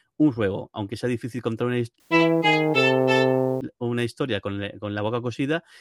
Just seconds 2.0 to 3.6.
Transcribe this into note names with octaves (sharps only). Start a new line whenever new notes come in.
E3 E4
D#3 G#4
C3 A4
A4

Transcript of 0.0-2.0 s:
Un juego, aunque sea difícil contar una,